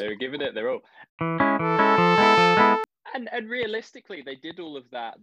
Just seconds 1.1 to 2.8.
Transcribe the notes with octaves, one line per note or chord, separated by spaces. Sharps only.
E3
G#3 C#4 E4
E3 A4
G#3 C#4 E4
F3
G#3 B3 E4
F3
G#3 B3 E4